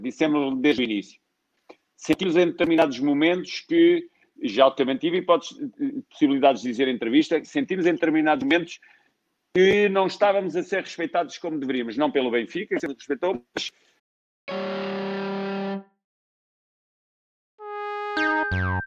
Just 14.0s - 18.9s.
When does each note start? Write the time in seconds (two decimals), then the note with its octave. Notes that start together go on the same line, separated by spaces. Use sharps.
14.49 G3 C#5
17.61 G#4
18.17 D#4 G6
18.52 F#2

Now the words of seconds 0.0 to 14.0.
Dissemos desde o início. Sentimos em determinados momentos que, já também tive possibilidades de dizer em entrevista, sentimos em determinados momentos que não estávamos a ser respeitados como deveríamos, não pelo Benfica, que se respeitou, mas